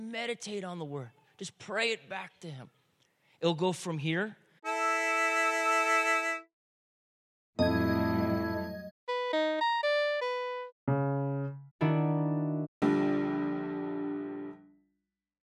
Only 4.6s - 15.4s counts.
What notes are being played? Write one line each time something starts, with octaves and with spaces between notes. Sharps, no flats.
E4 A4
F2 A2 F#3 G3 E4 D#5 G#6
B4
D#4
A#5
D5
B4
C#3
D#3 D4 E4 F#4
A#1 D3 F3 G3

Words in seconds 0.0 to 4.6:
meditate on the word. Just pray it back to him. It'll go from here